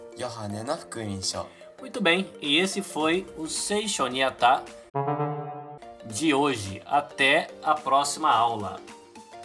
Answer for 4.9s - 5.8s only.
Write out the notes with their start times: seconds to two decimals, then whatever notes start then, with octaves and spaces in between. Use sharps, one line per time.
4.95 C#3
5.07 D3
5.19 D3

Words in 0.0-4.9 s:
ヨハネの福音書 Muito bem, e esse foi o Seishoniata